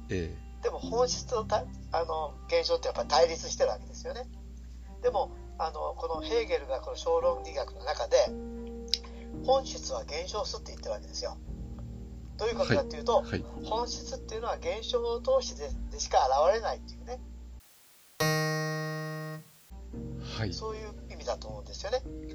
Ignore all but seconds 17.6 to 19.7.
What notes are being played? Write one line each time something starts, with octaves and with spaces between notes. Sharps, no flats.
D#3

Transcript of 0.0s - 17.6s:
えでも本質とたあの現象ってやっぱり対立してるわけですよね。でもあのこのヘーゲルがこの小論理学の中で本質は現象すって言ってるわけですよ。どういうことかっていうと、えはい。本質っていうのは現象を通してででしか現れないっていうね